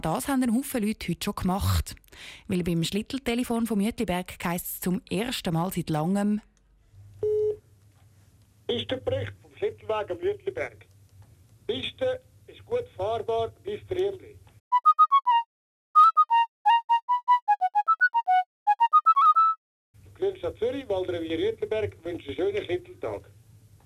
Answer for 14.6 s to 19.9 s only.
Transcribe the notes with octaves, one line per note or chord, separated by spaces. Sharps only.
B5
D#6
D#6
C#6
B5
A#5
D#6
E6
D#6
A#5
G#5
A#5
A#5
B5
B5
G#5
F#5
G#5
E6
F#6
A#5
F#5
G#5
A#5
D#6
E6
C#6
E6
D#6
E6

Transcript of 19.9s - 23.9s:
Grünstadt Zürich, Waldrevier Uetliberg wünscht einen schönen Schlitteltag.